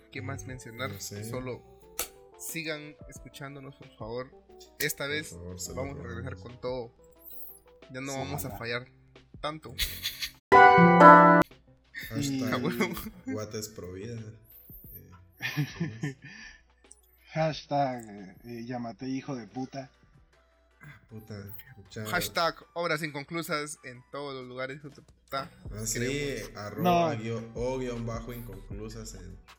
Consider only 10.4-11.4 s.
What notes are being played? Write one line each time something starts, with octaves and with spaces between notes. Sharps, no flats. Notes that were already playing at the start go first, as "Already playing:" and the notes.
G4 B4 F#5 B5
F3
D4 E4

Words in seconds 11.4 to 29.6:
Hashtag Ah, bueno. What es Provida. Eh, Hashtag eh, llámate hijo de puta. puta. mucha- Hashtag obras inconclusas en todos los lugares. Ah, Queremos. arroba No. guión- o guion bajo inconclusas en